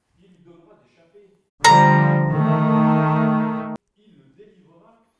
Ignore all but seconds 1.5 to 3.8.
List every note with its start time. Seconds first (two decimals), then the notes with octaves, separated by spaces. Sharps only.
1.64 D3 F3 G3 A#5
2.29 D#3 A3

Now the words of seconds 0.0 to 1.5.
il lui donnera d'échapper,